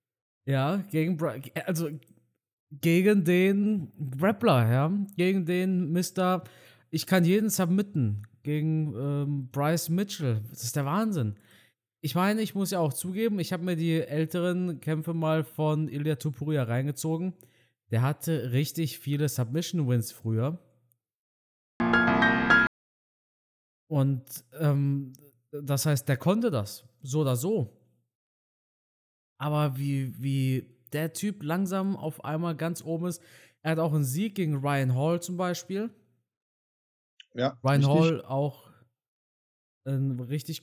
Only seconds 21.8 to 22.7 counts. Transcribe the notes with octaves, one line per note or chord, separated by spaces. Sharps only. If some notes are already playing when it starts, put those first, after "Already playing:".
Already playing: C2 A#2 F3 G#6
F6 G#6
C2
G6 A#6
F6 G#6